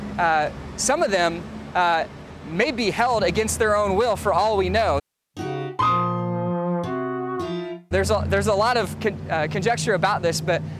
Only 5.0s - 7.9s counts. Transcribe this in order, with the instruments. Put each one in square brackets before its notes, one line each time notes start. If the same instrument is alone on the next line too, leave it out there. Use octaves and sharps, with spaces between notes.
[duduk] C#3 [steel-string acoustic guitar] D#4 F#4 G4
[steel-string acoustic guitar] A#2 [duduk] F3 [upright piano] C6 D#6
[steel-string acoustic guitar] C3 [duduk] F#4
[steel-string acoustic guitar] F3 E4 F4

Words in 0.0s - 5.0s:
uh, some of them uh, may be held against their own will for all we know.